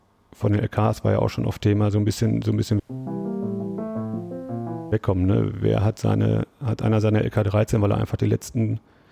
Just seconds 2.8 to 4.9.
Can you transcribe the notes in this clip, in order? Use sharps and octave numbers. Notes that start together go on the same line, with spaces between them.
C3
E3 G3
A#3
A2
E3
A3
A2
F3
C4
A#2
E3